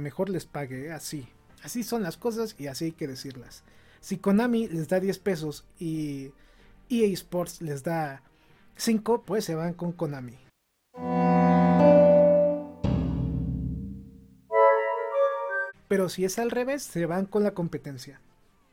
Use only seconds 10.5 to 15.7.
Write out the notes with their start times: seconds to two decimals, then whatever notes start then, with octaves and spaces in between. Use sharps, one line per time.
11.00 F2 B3
11.79 D4
12.84 E1 C2 F#2
14.52 A4 C#5 E5 B5
14.75 A#5
14.91 A#4
15.12 C#5 D6
15.29 A#4
15.49 G4 G6